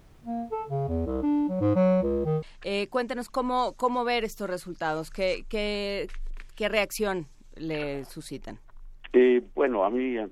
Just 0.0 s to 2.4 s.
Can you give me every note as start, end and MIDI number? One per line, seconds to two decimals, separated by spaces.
0.24 0.44 58
0.52 0.63 69
0.69 0.84 49
0.88 1.02 40
1.06 1.22 36
1.23 1.44 62
1.49 1.57 54
1.61 1.74 44
1.76 2.00 54
2.03 2.24 37
2.25 2.37 51